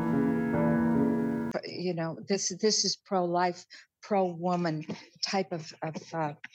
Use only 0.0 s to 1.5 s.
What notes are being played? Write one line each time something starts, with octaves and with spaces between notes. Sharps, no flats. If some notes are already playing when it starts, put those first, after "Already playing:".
Already playing: E3 A#3 D4
C#3
E3 A#3 D4
C#3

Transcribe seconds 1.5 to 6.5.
You know, this this is pro-life, pro-woman type of, of uh,